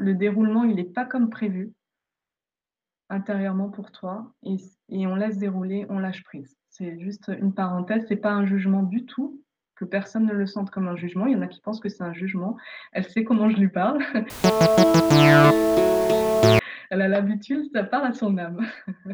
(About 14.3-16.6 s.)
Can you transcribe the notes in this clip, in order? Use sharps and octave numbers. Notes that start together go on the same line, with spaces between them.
F#3 A3
E3
F#3 E4
E3
D3 E4
A3
F#3
A3
A2 F#3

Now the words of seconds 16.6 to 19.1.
Elle a l'habitude, ça parle à son âme.